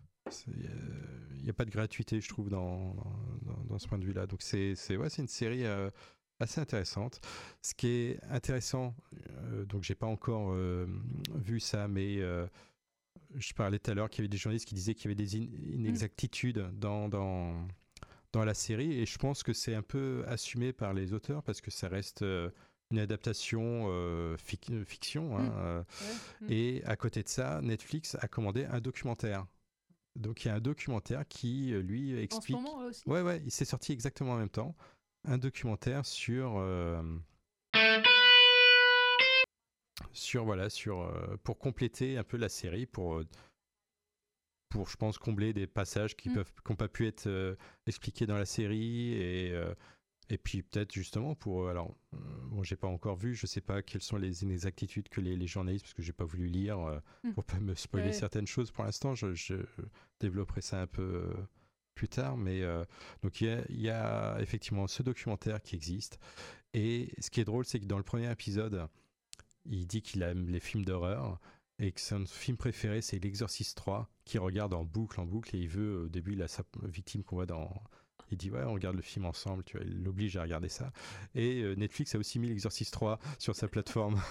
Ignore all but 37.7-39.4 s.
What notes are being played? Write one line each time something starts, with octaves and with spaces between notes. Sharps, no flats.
A3
B4
C5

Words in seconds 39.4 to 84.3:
sur voilà sur euh, pour compléter un peu la série pour euh, pour je pense combler des passages qui mm. n'ont pas pu être euh, expliqués dans la série et Et puis peut-être justement pour alors euh, bon j'ai pas encore vu, je sais pas quelles sont les inexactitudes que les, les journalistes parce que j'ai pas voulu lire euh, Hmm. pour pas me spoiler Ouais. certaines choses pour l'instant. Je, je développerai ça un peu euh, plus tard, mais euh, donc il y, a, il y a effectivement ce documentaire qui existe. Et ce qui est drôle, c'est que dans le premier épisode, il dit qu'il aime les films d'horreur et que son film préféré c'est L'Exorciste 3 qu'il regarde en boucle en boucle et il veut au début il a sa victime qu'on voit dans il dit ouais on regarde le film ensemble tu vois il l'oblige à regarder ça et euh, Netflix a aussi mis L'Exorciste 3 sur sa plateforme